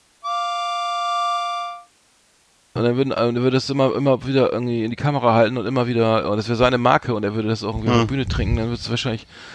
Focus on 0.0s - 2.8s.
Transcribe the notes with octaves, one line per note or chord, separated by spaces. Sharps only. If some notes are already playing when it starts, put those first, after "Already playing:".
F5 D6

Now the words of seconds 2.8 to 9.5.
und dann würden dann würde es immer immer wieder irgendwie in die Kamera halten und immer wieder und das wäre seine Marke und er würde das auch irgendwie auf Ja. der Bühne trinken dann würde es wahrscheinlich